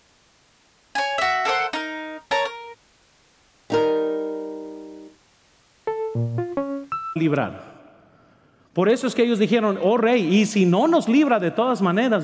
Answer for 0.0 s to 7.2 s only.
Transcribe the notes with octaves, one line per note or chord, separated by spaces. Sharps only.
C#5 G#5
F#4 E5
A4 A#4 C5 F#5
D#4 A#4
A#4 C#5 A5 A#5
A#4
G3 D#4 A#4
A4
A#2
F4
C#4
E6